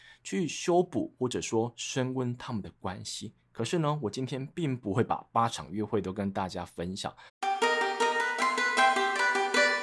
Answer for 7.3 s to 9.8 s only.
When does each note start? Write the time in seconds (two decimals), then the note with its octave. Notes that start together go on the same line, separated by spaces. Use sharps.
7.43 G4
7.62 A#4 D#5
7.81 G4
8.00 A#4 D#5
8.20 B4
8.38 E5 G5 C6
8.58 B4
8.77 E5 G5 C6
8.96 G4
9.16 B4 D5
9.35 G4
9.54 B4 D5